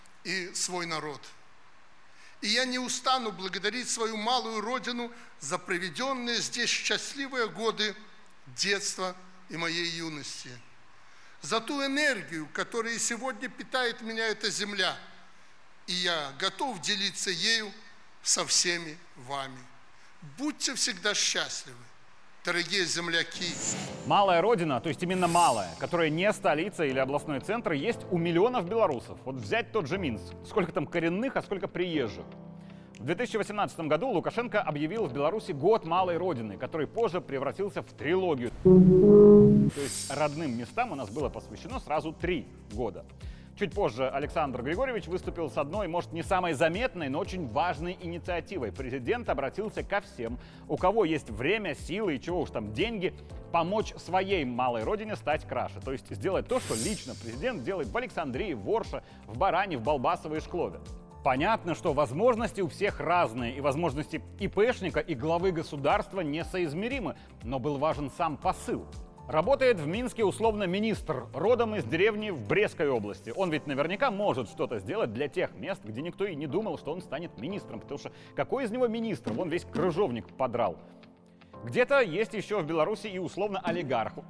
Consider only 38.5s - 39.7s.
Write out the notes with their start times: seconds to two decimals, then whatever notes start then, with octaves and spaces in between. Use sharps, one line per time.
38.66 D#3 F#3
38.76 F3
38.86 D#3
39.03 G#3
39.40 C#3